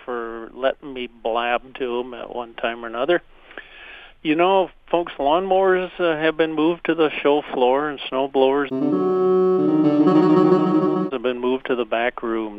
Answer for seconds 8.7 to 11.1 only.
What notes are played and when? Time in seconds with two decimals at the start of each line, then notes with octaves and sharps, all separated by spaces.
8.71 C3
8.81 D3
8.92 F#3
9.58 D3
9.67 D#3
9.83 D3
9.99 D#3
10.06 F#3
10.14 D#3
10.22 F#3
10.29 D#3
10.36 F#3
10.44 D#3
10.51 F#3
10.58 D#3
10.66 F#3
10.73 D#3
10.81 F#3
10.88 D#3
10.95 F#3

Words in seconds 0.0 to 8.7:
for letting me blab to them at one time or another. You know, folks, lawnmowers uh, have been moved to the show floor, and snow blowers